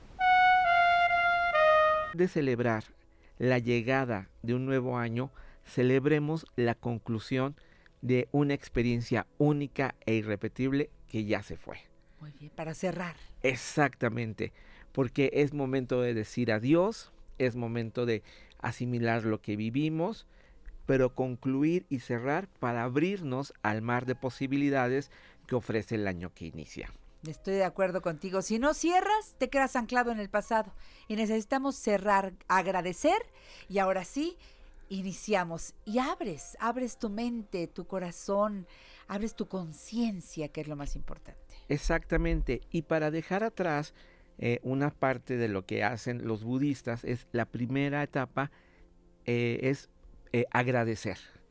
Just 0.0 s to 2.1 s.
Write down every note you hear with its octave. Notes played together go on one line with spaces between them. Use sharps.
F#5
F5
F5
D#5